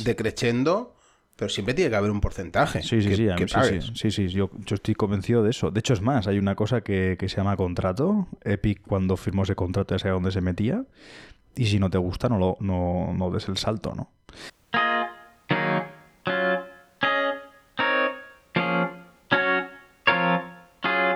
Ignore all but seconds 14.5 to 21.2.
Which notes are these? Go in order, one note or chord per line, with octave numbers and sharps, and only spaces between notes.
A#3 F4 G#4 D#5
D#3 F#3 A#3 D#4 G#4
F#3 C#4 F4
C#4 G#4 D#5
C4 D#4 A#4 C#5
F3 A#3 C#4 G#4
F#3 C#4 F#4 C#5
F3 C4 F4 A#4 C#5
F#3 C#4 F4 G#4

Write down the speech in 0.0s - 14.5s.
Decreciendo, pero siempre tiene que haber un porcentaje. Sí, sí, que, sí, que sí, pagues. sí, sí, sí, yo, yo estoy convencido de eso. De hecho, es más, hay una cosa que, que se llama contrato. Epic, cuando firmó ese contrato, ya sabía dónde se metía. Y si no te gusta, no, lo, no, no des el salto, ¿no?